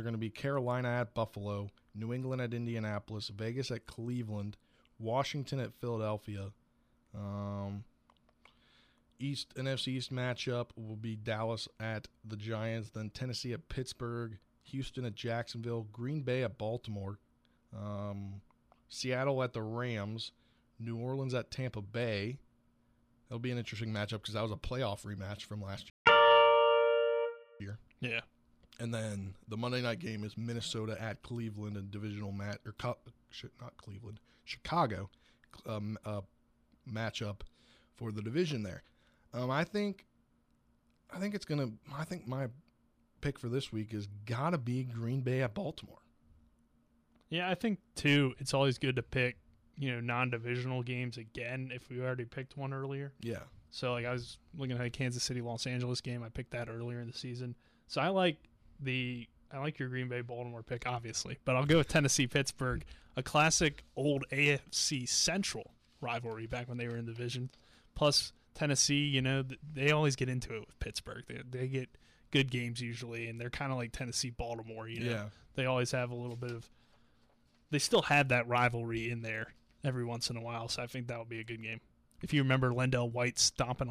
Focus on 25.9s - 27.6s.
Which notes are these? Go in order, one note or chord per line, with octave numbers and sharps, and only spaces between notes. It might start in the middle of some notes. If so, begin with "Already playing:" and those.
A#4 D5